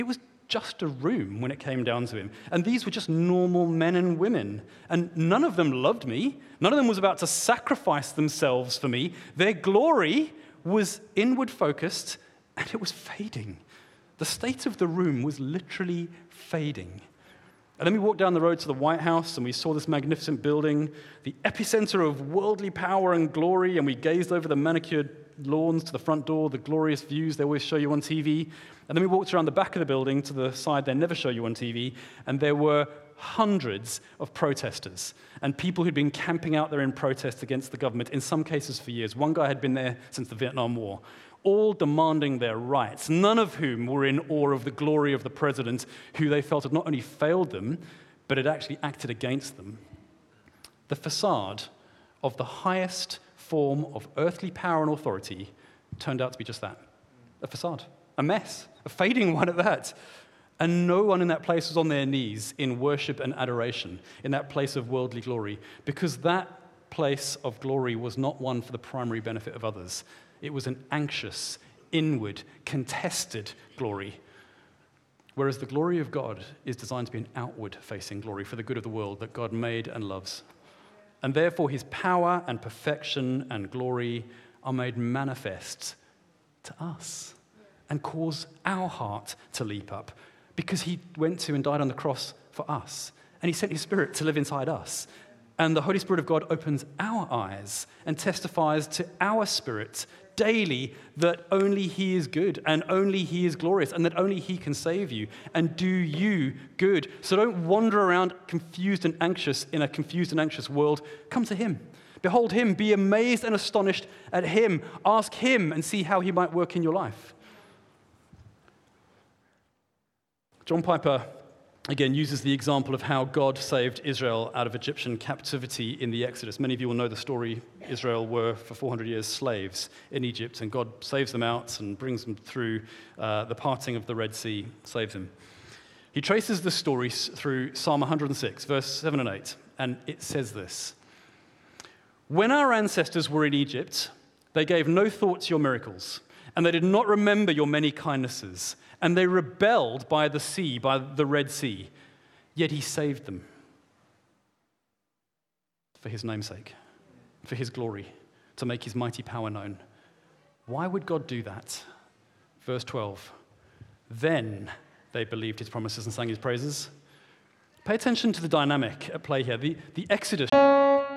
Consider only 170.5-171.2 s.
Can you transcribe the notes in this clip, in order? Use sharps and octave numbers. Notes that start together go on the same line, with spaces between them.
C#4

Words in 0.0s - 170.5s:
was just a room when it came down to him. And these were just normal men and women. And none of them loved me. None of them was about to sacrifice themselves for me. Their glory was inward focused and it was fading. The state of the room was literally fading. And then we walked down the road to the White House and we saw this magnificent building, the epicenter of worldly power and glory, and we gazed over the manicured lawns to the front door, the glorious views they always show you on TV. And then we walked around the back of the building to the side they never show you on TV, and there were hundreds of protesters and people who'd been camping out there in protest against the government, in some cases for years. One guy had been there since the Vietnam War all demanding their rights, none of whom were in awe of the glory of the president, who they felt had not only failed them, but had actually acted against them. The facade of the highest form of earthly power and authority turned out to be just that a facade, a mess, a fading one at that. And no one in that place was on their knees in worship and adoration, in that place of worldly glory, because that place of glory was not one for the primary benefit of others. It was an anxious, inward, contested glory. Whereas the glory of God is designed to be an outward facing glory for the good of the world that God made and loves. And therefore, his power and perfection and glory are made manifest to us and cause our heart to leap up because he went to and died on the cross for us. And he sent his spirit to live inside us. And the Holy Spirit of God opens our eyes and testifies to our spirit daily that only He is good and only He is glorious and that only He can save you and do you good. So don't wander around confused and anxious in a confused and anxious world. Come to Him. Behold Him. Be amazed and astonished at Him. Ask Him and see how He might work in your life. John Piper again, uses the example of how God saved Israel out of Egyptian captivity in the Exodus. Many of you will know the story. Israel were for 400 years slaves in Egypt, and God saves them out and brings them through uh, the parting of the Red Sea, saves them. He traces the story through Psalm 106, verse 7 and 8, and it says this When our ancestors were in Egypt, they gave no thought to your miracles, and they did not remember your many kindnesses and they rebelled by the sea, by the Red Sea. Yet he saved them for his namesake, for his glory, to make his mighty power known. Why would God do that? Verse 12. Then they believed his promises and sang his praises. Pay attention to the dynamic at play here. The, the Exodus